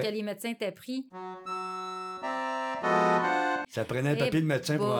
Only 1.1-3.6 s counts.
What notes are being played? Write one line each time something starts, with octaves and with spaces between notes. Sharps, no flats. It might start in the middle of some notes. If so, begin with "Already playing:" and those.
F#3
F#3 E6
C4 D5 E5 A#5
F3 G#3 B3 F#4 A4 D#5
D4 F4 C5 F#5